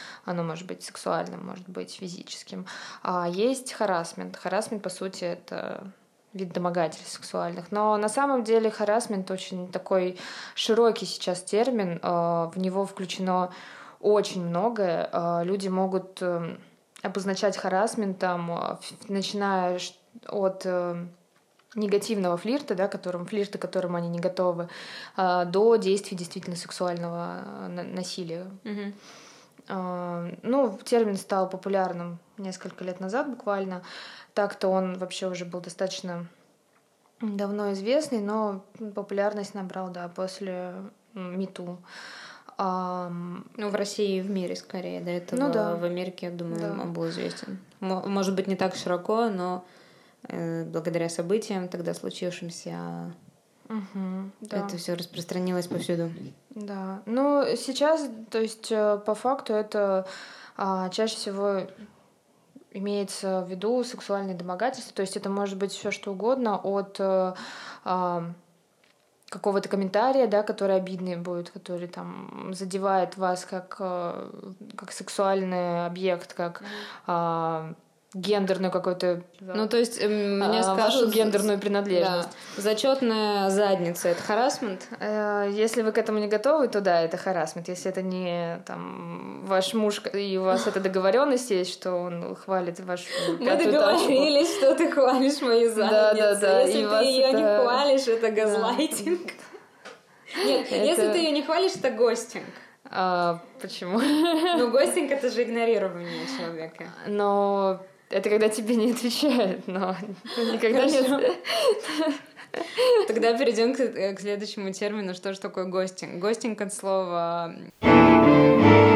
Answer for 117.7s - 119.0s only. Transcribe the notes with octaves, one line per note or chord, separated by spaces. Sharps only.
E2 A#2 E3 D4 A4
D3 C5
G#2 A#3 D4 E4 A4 A#4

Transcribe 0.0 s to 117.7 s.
оно может быть сексуальным, может быть физическим. А есть харасмент. Харасмент, по сути, это вид домогательств сексуальных. Но на самом деле харасмент очень такой широкий сейчас термин, а, в него включено очень многое. Люди могут обозначать харасментом, начиная от эм, негативного флирта, да, которым, флирта, которым они не готовы, а, до действий действительно сексуального а, насилия. Угу. Ну, термин стал популярным несколько лет назад буквально. Так-то он вообще уже был достаточно давно известный, но популярность набрал, да, после МИТУ. Ну, в России и в мире скорее. До этого ну, да. в Америке, я думаю, да. он был известен. Может быть, не так широко, но Э, благодаря событиям тогда случившимся Угу, да. Это все распространилось повсюду. Да. Ну, сейчас, то есть, э, по факту, это а, чаще всего имеется в виду сексуальные домогательства. То есть это может быть все что угодно от а, какого-то комментария, да, который обидный будет, который там задевает вас как, как сексуальный объект, как а, гендерную какую-то, ну то есть эм, мне а, скажут вашу гендерную принадлежность. Да. Зачетная задница это харасмент. Э, если вы к этому не готовы, то да, это харасмент. Если это не там ваш муж и у вас эта договоренность есть, что он хвалит вашу. Мы договорились, что ты хвалишь мою задницу. Да, да, да. Если ты ее не хвалишь, это газлайтинг. Нет, если ты ее не хвалишь, это гостинг. А, почему? Ну, гостинг это же игнорирование человека. Но это когда тебе не отвечают, но никогда нет. Тогда перейдем к, э, к следующему термину. Что же такое гостинг? Гостинг от слова